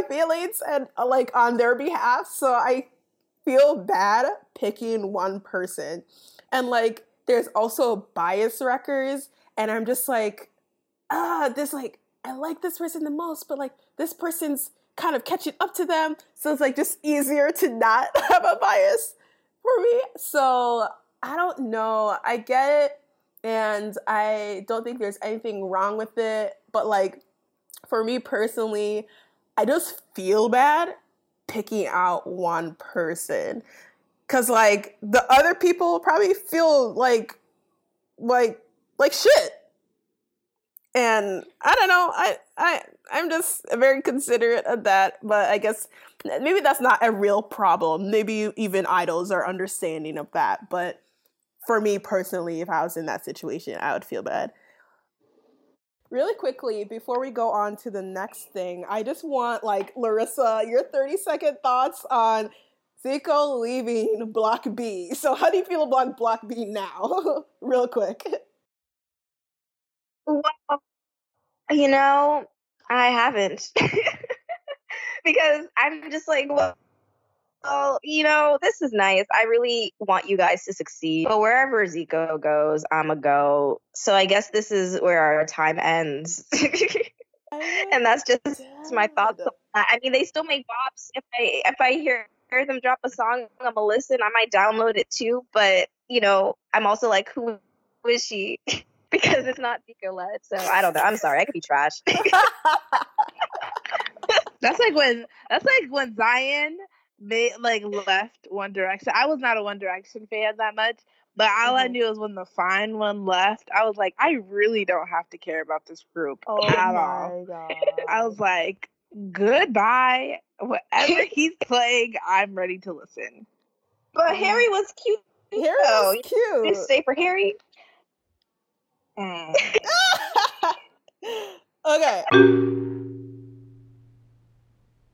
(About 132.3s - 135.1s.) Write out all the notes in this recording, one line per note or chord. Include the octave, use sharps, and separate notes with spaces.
A#2 C#4 F#4 G4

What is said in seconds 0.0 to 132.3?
feelings and uh, like on their behalf. So I feel bad picking one person. And like there's also bias records, And I'm just like, ah, this like I like this person the most, but like this person's kind of catching up to them, so it's like just easier to not have a bias for me. So I don't know. I get it, and I don't think there's anything wrong with it. But like for me personally, I just feel bad picking out one person because like the other people probably feel like like like shit and I don't know. I I I'm just very considerate of that, but I guess maybe that's not a real problem. Maybe even idols are understanding of that, but for me personally, if I was in that situation, I would feel bad. Really quickly, before we go on to the next thing, I just want like Larissa, your 30 second thoughts on Zico leaving Block B. So how do you feel about Block B now? Real quick. Well, you know, I haven't. because I'm just like, well, well, you know, this is nice. I really want you guys to succeed. But wherever Zico goes, I'm a go. So I guess this is where our time ends. Oh and that's just my thoughts. on that. I mean, they still make bops. If I if I hear hear them drop a song, I'm gonna listen. I might download it too. But you know, I'm also like, who is she? because it's not Zico led. So I don't know. I'm sorry. I could be trash. that's like when that's like when Zayn made like left One Direction. I was not a One Direction fan that much, but all mm-hmm. I knew was when the fine one left, I was like, I really don't have to care about this group oh at all. God. I was like, goodbye. Whatever he's playing, I'm ready to listen. But Harry was cute. Harry was cute. Did you stay for Harry? Mm. okay,